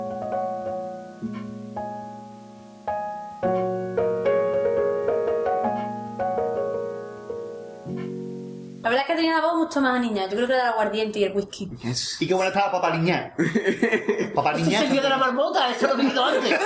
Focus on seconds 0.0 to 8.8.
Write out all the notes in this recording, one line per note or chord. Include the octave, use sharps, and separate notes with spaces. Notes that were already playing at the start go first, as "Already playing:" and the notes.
Already playing: A#2 G#3 C#5 F#5
F#5
D#5
C#5 F#5
C#5 F#5
A#2 G#3
D#5 G#5
D#5 G#5
A#2 F#3 A#3 C#5 F#5
A#4 D#5
G#4 C#5
C#5
A#4
G#4 C#5
A#4 D#5
A#4 D#5
C#5 F#5
A#2 G#3 D#5 G#5
C#5 F#5
A#4 D#5
G#4 C#5
A#4
A#4
C#3 F#3 A#3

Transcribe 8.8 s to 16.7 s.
La verdad es que tenía la voz mucho más niña. Yo creo que era el aguardiente y el whisky. Y qué buena estaba Papá Niña. Papá Niña. el día de la marmota, eso lo he vivido antes.